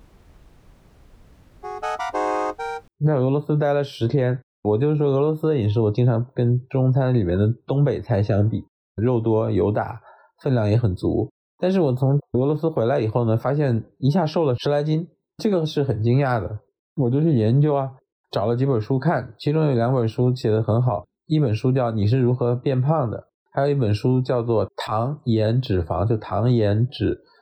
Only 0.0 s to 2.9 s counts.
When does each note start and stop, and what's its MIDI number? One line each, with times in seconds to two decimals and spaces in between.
1.63 1.78 66
1.63 1.78 68
1.83 1.95 69
1.83 1.95 75
1.83 1.95 78
1.83 1.95 80
1.83 1.95 88
1.99 2.09 77
1.99 2.09 78
1.99 2.09 82
1.99 2.09 83
1.99 2.09 86
2.14 2.50 63
2.14 2.50 66
2.14 2.50 68
2.14 2.50 72
2.59 2.77 70
2.59 2.77 79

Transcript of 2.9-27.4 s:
在俄罗斯待了十天。我就是说，俄罗斯的饮食我经常跟中餐里面的东北菜相比，肉多油大，分量也很足。但是我从俄罗斯回来以后呢，发现一下瘦了十来斤，这个是很惊讶的。我就去研究啊，找了几本书看，其中有两本书写的很好，一本书叫《你是如何变胖的》。还有一本书叫做《糖盐脂肪》，就糖盐脂